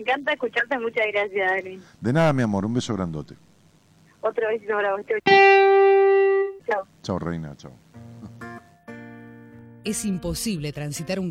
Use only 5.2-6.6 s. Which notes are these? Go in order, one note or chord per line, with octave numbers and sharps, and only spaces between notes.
G4